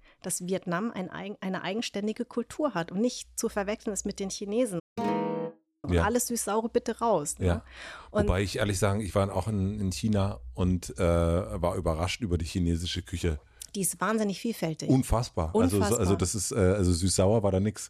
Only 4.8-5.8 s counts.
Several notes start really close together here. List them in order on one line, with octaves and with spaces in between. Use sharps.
A#3 G#3 D#4 E3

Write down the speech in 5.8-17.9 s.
Und ja. alles süß-saure bitte raus. Ne? Ja. Wobei ich ehrlich sagen, ich war auch in, in China und äh, war überrascht über die chinesische Küche. Die ist wahnsinnig vielfältig. Unfassbar. Unfassbar. Also, also das ist, äh, also süß-sauer war da nix.